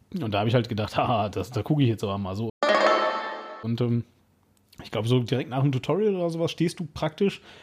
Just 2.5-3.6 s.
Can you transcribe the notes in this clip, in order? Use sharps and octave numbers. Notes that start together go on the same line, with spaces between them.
D4
G#3
C#5
C5
A4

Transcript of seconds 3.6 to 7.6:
und ähm, ich glaube, so direkt nach dem Tutorial oder sowas stehst du praktisch